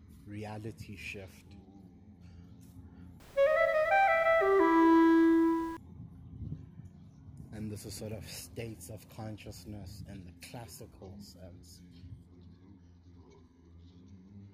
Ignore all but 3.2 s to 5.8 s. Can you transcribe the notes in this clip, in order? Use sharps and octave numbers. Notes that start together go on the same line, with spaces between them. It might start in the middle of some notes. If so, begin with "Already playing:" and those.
C#5
D#5
E5
E5
D#5
E5
G5
E5
E5
G4
E4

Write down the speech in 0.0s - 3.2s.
reality shift.